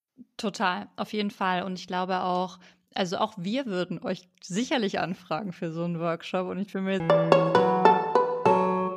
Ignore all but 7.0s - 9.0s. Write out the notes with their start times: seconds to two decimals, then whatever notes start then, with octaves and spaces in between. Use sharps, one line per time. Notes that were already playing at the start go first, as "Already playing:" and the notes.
Already playing: E3
7.10 D5
7.32 C#5
7.55 F#3 B4
7.85 A4
8.15 B4
8.45 F#3 A4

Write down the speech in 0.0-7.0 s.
Total, auf jeden Fall. Und ich glaube auch, also auch wir würden euch sicherlich anfragen für so einen Workshop und ich bin mir